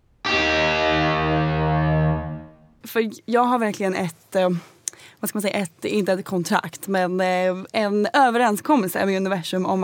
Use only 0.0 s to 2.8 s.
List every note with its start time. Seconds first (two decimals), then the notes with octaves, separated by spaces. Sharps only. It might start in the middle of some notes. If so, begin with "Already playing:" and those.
0.26 D#2 G4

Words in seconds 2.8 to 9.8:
För jag har verkligen ett, eh, vad ska man säga, ett, inte ett kontrakt, men eh, en överenskommelse med universum om